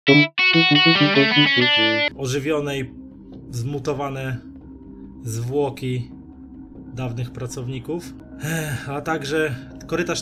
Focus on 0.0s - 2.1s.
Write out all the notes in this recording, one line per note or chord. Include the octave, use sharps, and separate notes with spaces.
C#3 E4
D3
F#4
E3 F#4
D3
F#4
E3
D3 G3
C#3 A3
D3 B3
C#4
B2
D4
A2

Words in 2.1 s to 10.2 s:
ożywionej, zmutowane zwłoki dawnych pracowników. A także korytarz